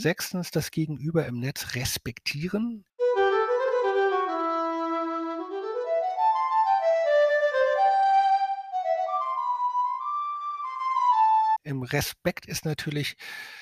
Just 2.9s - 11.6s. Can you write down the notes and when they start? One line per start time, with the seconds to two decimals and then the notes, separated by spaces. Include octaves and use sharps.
2.99 B4
3.15 G4
3.31 A4
3.47 B4
3.59 C5
3.67 A4
3.70 B4
3.83 G4
3.94 G4
4.10 F#4
4.27 E4
5.38 F#4
5.49 G4
5.62 A4
5.74 B4
5.85 E5
6.01 F#5
6.17 A5
6.34 C6
6.49 A5
6.65 G5
6.81 E5
7.05 D5
7.29 D5
7.40 D5
7.53 C5
7.65 D5
7.77 G5
8.72 F#5
8.84 E5
8.96 F#5
9.08 D6
9.20 C6
9.36 B5
9.52 B5
9.68 B5
9.84 C6
9.99 D6
10.63 C6
10.79 C6
10.95 B5
11.11 A5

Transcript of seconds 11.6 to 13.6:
Im Respekt ist natürlich